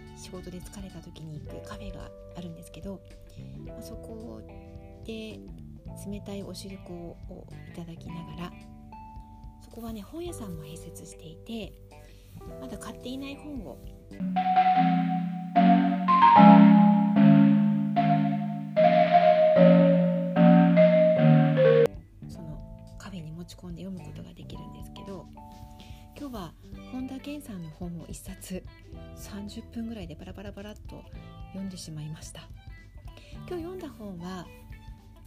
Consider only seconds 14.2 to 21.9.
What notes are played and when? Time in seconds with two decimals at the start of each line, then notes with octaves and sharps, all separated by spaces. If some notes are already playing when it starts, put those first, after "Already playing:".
Already playing: F#3 C4
14.36 F#5
14.56 F#5
14.75 F3 G#3 C4 F#5
15.55 F#3 A#3 C#4 F5
16.08 C6
16.22 A#5
16.36 F3 G#3 C#4 G#5
17.16 D#3 G#3 C#4
17.96 D#3 G#3 C#4 F5
18.76 F3 A#3 C#4 D#5
18.84 F5
18.92 D#5
18.99 F5
19.06 D#5
19.14 F5
19.21 D#5
19.56 F3 A#3 C#4 C#5
20.36 F3 A#3 C#4
20.77 D#5
21.17 D#3 A#3 C#4
21.57 C5
21.65 A#4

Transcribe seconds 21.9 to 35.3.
そのカフェに持ち込んで読むことができるんですけど今日は 本田健さんの本を1冊 30分ぐらいでバラバラバラっと 読んでしまいました。今日読んだ本は